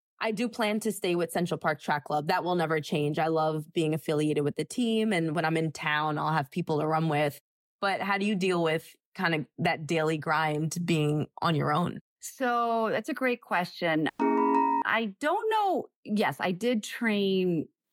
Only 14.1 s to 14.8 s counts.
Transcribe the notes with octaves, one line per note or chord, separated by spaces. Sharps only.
A#3 C#4 E4 G#4 A#5
B5
A#5